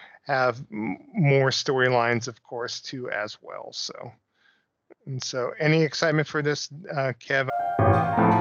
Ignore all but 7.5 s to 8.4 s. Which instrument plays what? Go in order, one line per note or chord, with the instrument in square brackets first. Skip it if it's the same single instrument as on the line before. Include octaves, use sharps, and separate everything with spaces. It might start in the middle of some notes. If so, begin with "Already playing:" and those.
Already playing: [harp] D5 F5
G5
[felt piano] A1 [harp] G5
[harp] F5
G5
A#5
[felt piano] A2 F3 [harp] A5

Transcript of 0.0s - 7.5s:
have more storylines, of course, too as well. So. And so, any excitement for this, uh, Kev?